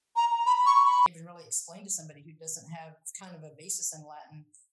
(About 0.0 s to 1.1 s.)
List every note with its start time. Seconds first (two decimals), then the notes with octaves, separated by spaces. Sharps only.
0.16 A#5
0.46 B5
0.66 C#6
0.85 B5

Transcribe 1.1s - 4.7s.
even really explain to somebody who doesn't have kind of a basis in Latin.